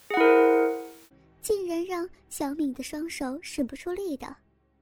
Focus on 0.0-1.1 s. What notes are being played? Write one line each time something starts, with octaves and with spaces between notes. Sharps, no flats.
E4 G#4 A#4 C5 F#5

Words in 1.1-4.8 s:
竟然让小敏的双手使不出力道，